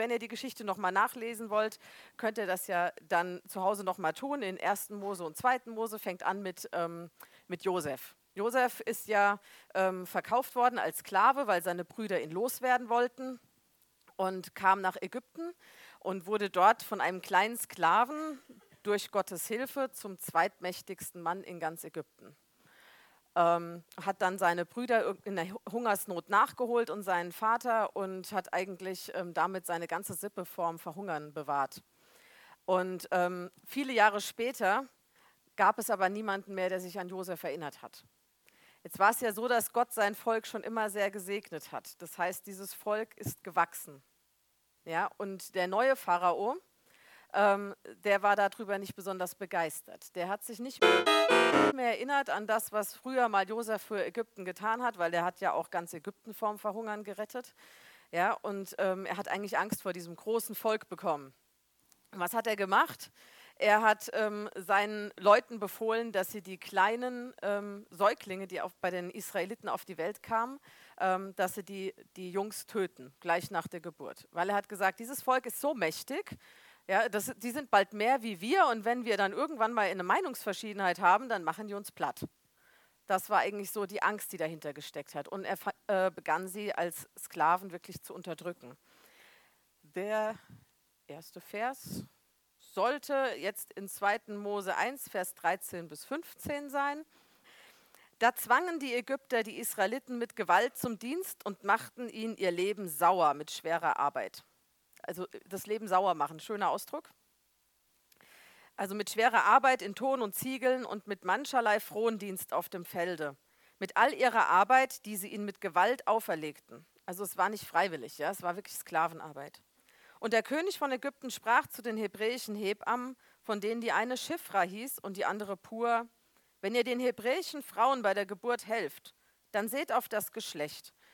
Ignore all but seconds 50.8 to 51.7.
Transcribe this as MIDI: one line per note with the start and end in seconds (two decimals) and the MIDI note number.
50.82 50.99 45
50.82 50.99 54
50.82 50.99 65
50.82 50.99 69
50.82 50.99 71
51.07 51.23 63
51.07 51.23 68
51.07 51.23 76
51.29 51.51 53
51.29 51.51 57
51.29 51.51 58
51.29 51.51 67
51.29 51.51 71
51.53 51.69 41
51.53 51.69 44
51.53 51.69 49
51.53 51.69 56
51.53 51.69 63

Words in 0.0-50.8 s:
wenn ihr die Geschichte nochmal nachlesen wollt, könnt ihr das ja dann zu Hause nochmal tun. In 1. Mose und 2. Mose fängt an mit, ähm, mit Josef. Josef ist ja ähm, verkauft worden als Sklave, weil seine Brüder ihn loswerden wollten und kam nach Ägypten und wurde dort von einem kleinen Sklaven, durch Gottes Hilfe zum zweitmächtigsten Mann in ganz Ägypten. Ähm, hat dann seine Brüder in der Hungersnot nachgeholt und seinen Vater und hat eigentlich ähm, damit seine ganze Sippe vorm Verhungern bewahrt. Und ähm, viele Jahre später gab es aber niemanden mehr, der sich an Josef erinnert hat. Jetzt war es ja so, dass Gott sein Volk schon immer sehr gesegnet hat. Das heißt, dieses Volk ist gewachsen. Ja, und der neue Pharao, ähm, der war darüber nicht besonders begeistert. Der hat sich nicht